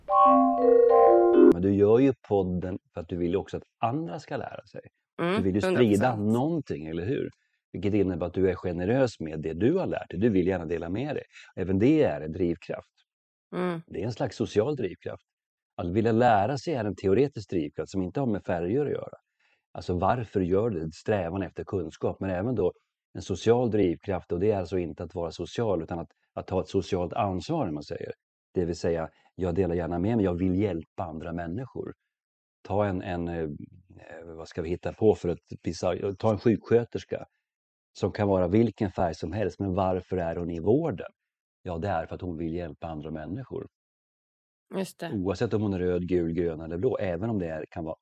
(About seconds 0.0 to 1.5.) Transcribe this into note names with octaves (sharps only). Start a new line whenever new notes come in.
D5 G5 C6 C#6
C4 F5
A#4 B4
A#4 C5 D5 F5 G5 C6
F4
C4 D#4 F4 F#4 G#4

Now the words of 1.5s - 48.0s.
Men du gör ju podden för att du vill ju också att andra ska lära sig. Mm, Du vill ju 100%. sprida någonting, eller hur? Vilket innebär att du är generös med det du har lärt dig. Du vill gärna dela med dig. Även det är en drivkraft. Mm. Det är en slags social drivkraft. Att vilja lära sig är en teoretisk drivkraft som inte har med färger att göra. Alltså varför gör du det? Strävan efter kunskap. Men även då en social drivkraft och det är alltså inte att vara social utan att, att ta ett socialt ansvar, man säger. Det vill säga, jag delar gärna med mig, jag vill hjälpa andra människor. Ta en, en eh, eh, vad ska vi hitta på för ett bizarr- ta en sjuksköterska som kan vara vilken färg som helst, men varför är hon i vården? Ja, det är för att hon vill hjälpa andra människor. Oavsett om hon är röd, gul, grön eller blå, även om det är, kan vara